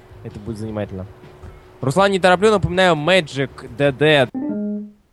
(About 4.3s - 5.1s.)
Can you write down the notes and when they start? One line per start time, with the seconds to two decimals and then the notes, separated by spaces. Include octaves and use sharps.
4.35 C4
4.42 D4
4.49 G#3